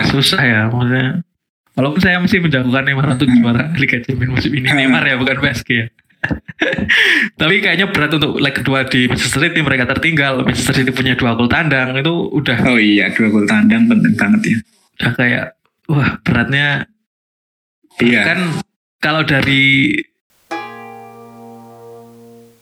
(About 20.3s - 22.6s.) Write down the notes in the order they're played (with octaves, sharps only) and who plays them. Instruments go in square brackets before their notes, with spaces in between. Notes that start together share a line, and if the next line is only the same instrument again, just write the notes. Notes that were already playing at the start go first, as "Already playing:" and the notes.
[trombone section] A#2 A#3 [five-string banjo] F4 G#4 G#5 [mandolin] G4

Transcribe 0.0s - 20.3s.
susah ya maksudnya. Walaupun saya masih menjagokan Neymar untuk juara Liga Champions musim ini Neymar ya bukan PSG ya. Tapi kayaknya berat untuk leg kedua di Manchester City mereka tertinggal. Manchester City punya dua gol tandang itu udah oh iya dua gol tandang penting banget ya udah kayak wah beratnya iya kan kalau dari